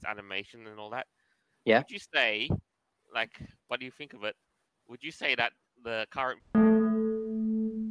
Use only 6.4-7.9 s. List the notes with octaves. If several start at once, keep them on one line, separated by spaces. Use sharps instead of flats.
A3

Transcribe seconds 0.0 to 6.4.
animation and all that. Yeah. Would you say, like, what do you think of it? Would you say that the current